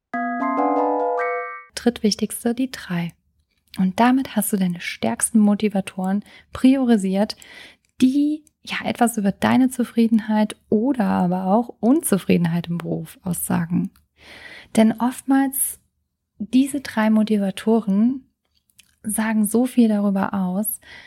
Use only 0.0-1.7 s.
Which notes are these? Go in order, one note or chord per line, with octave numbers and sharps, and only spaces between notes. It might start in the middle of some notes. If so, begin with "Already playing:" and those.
B3 F5 D#6 G#6 B6
C#4 E5 A5 C6 D#6 C7
D4 B4 D5 F5 F#5 G#5
B4 D#5 G#5 A5 B5
B4 F5
D6 E6 G6 A#6 B6 C#7